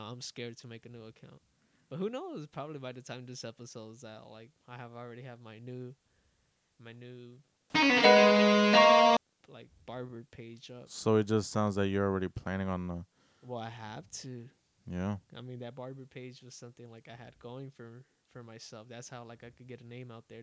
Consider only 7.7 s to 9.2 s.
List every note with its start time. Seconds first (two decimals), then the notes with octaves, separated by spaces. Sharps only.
7.75 D#4
7.82 C#4
7.90 B3
7.97 A#3
8.04 G#3 B4 D#5 F#5 B5
8.73 A#3 D#5 A#5 C#6